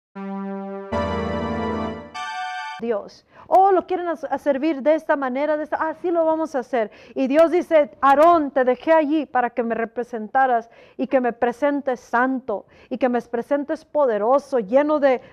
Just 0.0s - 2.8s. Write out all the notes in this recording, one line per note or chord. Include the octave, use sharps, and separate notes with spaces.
G3
E2 G2 A3 A#3 D5 B5
F#5 A5 D6 G6